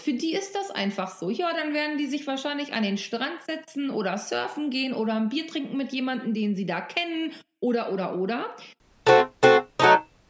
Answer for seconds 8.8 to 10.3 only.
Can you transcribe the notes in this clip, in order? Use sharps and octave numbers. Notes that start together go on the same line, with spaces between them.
A3 C4 F#4
A3 C4 F#4
F#3 A3 D#4